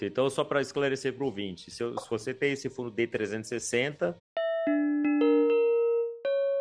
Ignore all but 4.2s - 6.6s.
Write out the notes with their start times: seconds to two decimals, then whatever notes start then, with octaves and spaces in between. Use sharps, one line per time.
4.37 E5
4.67 D4
5.05 D4
5.21 A#4
5.50 A#4
6.25 C#5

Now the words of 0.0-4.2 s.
Então, só para esclarecer para o ouvinte, se, eu, se você tem esse fundo D360